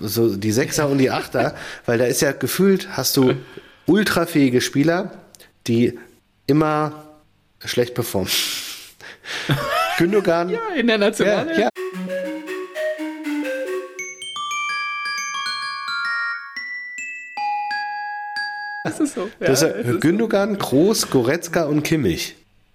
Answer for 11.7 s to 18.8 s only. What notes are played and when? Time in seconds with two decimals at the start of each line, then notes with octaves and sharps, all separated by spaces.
11.77 F#4
11.93 F#3
12.08 C#5
12.25 D#4
12.47 F#4
12.74 D#5
12.98 D#4
13.24 D4
13.44 C5
13.66 F#4
13.99 C#7
14.22 G7
14.36 D6
14.51 D7
14.69 G#6
15.05 G#6
15.18 C#7
15.34 C#6
15.46 F#6
15.62 G#6
15.88 F6
16.05 A#6
16.57 B6
16.98 E7
17.37 G#5
17.71 G#6
18.36 G#6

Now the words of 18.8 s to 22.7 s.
ist es so. Ja, das ist Gündogan, Groß, Goretzka und Kimmich.